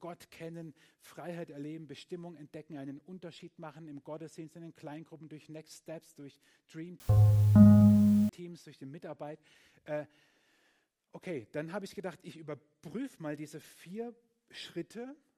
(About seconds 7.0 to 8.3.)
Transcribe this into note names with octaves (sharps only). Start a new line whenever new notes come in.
G#2
G#3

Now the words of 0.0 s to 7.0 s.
Gott kennen, Freiheit erleben, Bestimmung entdecken, einen Unterschied machen im Gottesdienst, in den Kleingruppen, durch Next Steps, durch Dream